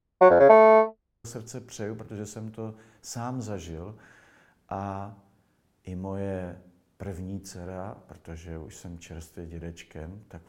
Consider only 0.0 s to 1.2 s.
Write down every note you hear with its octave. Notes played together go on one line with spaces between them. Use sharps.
F#3
F2
C#3
A3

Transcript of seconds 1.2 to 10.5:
srdce přeju, protože jsem to sám zažil a i moje první dcera, protože už jsem čerstvě dědečkem, tak